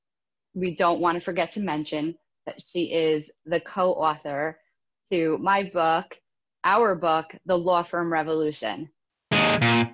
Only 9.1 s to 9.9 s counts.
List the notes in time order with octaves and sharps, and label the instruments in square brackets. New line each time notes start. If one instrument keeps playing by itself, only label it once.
[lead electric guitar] D#2 G#3
A#2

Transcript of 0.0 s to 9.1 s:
we don't want to forget to mention that she is the co author to my book, our book, The Law Firm Revolution.